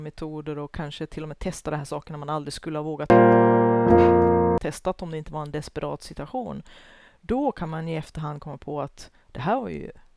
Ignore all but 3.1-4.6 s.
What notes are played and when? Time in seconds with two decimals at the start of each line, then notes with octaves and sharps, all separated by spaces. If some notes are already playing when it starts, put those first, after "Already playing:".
Already playing: A#2 G3 A#3 C5
3.86 F2 F3 A#3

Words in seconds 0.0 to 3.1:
metoder och kanske till och med testa de här sakerna man aldrig skulle ha vågat